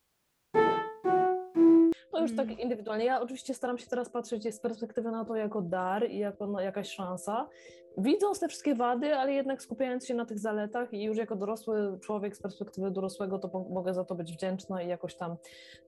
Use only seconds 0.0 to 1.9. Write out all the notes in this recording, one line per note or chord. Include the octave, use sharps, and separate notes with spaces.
A4
F#4
E4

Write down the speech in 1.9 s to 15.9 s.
to już tak mm. indywidualnie. Ja oczywiście staram się teraz patrzeć z perspektywy na to jako dar i jako na jakaś szansa, widząc te wszystkie wady, ale jednak skupiając się na tych zaletach i już jako dorosły człowiek z perspektywy dorosłego, to mogę za to być wdzięczna i jakoś tam y,